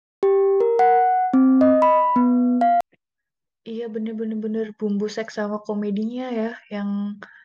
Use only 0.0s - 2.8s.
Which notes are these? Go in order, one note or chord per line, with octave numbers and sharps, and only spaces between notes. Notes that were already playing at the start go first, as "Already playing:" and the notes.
G4
A#4
F#5
C4
D#5
B5
B3
F5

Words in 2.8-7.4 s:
Iya bener-bener bener bumbu seks sama komedinya ya, yang